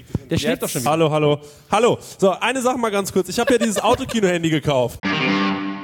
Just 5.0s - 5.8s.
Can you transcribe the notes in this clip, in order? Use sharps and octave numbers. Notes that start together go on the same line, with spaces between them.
G2
D#3
C3
G2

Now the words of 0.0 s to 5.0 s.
Der schläft doch schon wieder. Hallo, hallo. Hallo. So, eine Sache mal ganz kurz. Ich habe ja dieses Autokino-Handy gekauft.